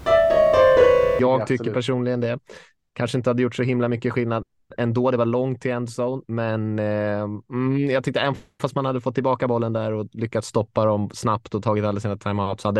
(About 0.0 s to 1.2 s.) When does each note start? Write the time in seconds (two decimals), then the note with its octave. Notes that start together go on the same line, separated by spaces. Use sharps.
0.06 D5 E5
0.30 C#5 D#5
0.53 C5 D5
0.77 B4 C#5